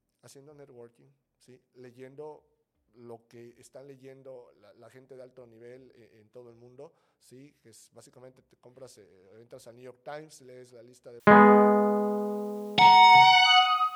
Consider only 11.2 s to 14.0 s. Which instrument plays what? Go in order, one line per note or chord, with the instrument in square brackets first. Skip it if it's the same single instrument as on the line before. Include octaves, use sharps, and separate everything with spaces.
[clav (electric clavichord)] G#3 B3
[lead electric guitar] F#5 [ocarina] A#5
[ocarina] D#6